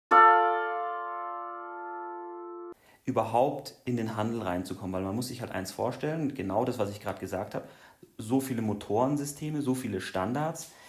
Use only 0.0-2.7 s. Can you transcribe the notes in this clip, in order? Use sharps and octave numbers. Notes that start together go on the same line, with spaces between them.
F4 A4 D5 F5